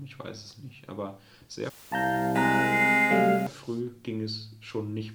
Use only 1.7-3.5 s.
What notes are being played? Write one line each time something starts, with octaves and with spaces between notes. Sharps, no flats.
C2 F5 A5 A#5 G6
G#3 C4 A#5 F#6 B6
C7
C3 F#3 G3 A3 F5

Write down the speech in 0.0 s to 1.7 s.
ich weiß es nicht. Aber sehr